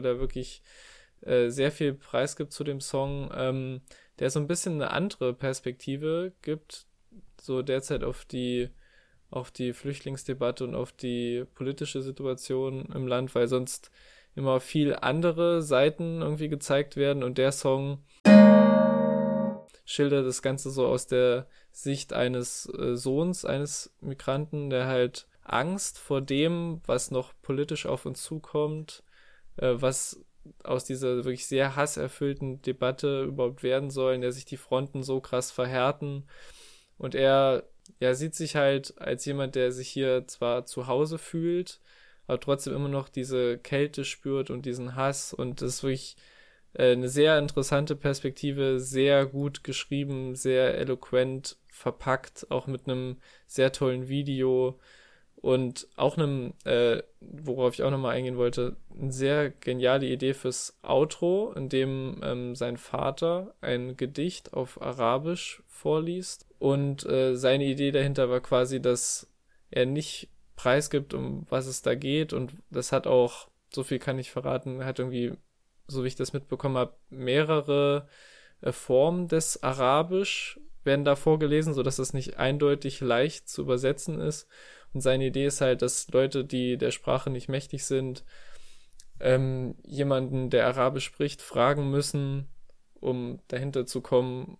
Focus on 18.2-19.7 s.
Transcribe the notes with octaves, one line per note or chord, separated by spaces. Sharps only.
D#2 G#3 A#3 G#4 D#5